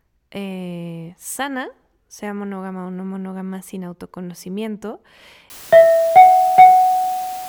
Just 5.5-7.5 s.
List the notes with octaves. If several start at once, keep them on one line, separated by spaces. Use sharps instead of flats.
E5
F#5
F#5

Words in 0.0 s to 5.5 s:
eh, sana, sea monógama o no monógama, sin autoconocimiento.